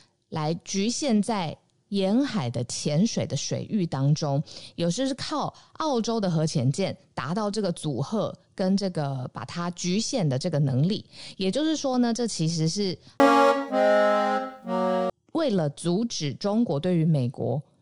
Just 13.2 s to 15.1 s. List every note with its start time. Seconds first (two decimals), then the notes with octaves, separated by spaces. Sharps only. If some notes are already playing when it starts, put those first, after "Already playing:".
Already playing: A#3 C#4
13.70 G#3 C4
14.65 F#3 A#3